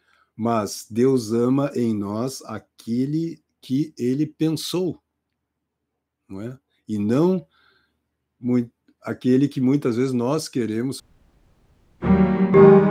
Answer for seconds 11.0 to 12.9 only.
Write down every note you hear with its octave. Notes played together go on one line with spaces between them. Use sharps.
D#2 F#3 G3 A#3
D#3 G3 G#3 G4